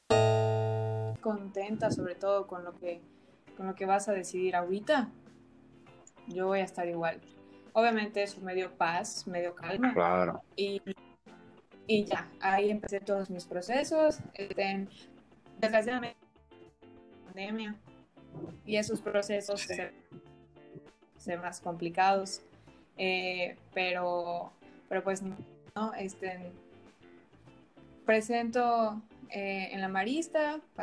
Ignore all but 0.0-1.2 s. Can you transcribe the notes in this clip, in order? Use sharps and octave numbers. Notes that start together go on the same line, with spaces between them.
A2 D#5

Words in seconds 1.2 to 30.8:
contenta sobre todo con lo que, con lo que vas a decidir ahorita, yo voy a estar igual. Obviamente eso me dio paz, me dio calma. Claro. Y, y ya, ahí empecé todos mis procesos. Este, desgraciadamente, pandemia, y esos procesos se, se más complicados. Eh, pero, pero pues no, este, presento eh, en la marista,